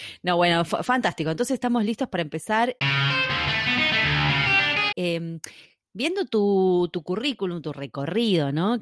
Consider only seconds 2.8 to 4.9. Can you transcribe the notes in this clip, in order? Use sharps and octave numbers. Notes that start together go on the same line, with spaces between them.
C#3
C5
D#2
A3
B3
D#4
A3
D2
C#3
G4
D4
G#4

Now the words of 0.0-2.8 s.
No, bueno, fantástico. Entonces estamos listos para empezar.